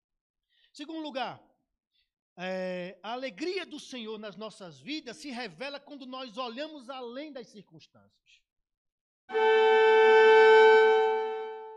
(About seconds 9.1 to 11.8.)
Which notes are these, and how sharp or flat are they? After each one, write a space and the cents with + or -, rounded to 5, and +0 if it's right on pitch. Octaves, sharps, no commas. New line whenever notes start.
A4 +0 G5 -40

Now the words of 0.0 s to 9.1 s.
Segundo lugar, é, a alegria do Senhor nas nossas vidas se revela quando nós olhamos além das circunstâncias.